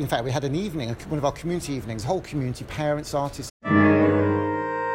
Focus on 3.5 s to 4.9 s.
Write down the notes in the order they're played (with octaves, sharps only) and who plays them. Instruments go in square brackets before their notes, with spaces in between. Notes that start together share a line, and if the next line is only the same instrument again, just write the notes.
[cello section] G2 D#3 G#3 [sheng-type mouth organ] D5 E5
[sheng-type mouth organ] E5
C#5 D#5
B4 C#5
A#4 C5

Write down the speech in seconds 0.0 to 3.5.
In fact, we had an evening, one of our community evenings, whole community, parents, artists,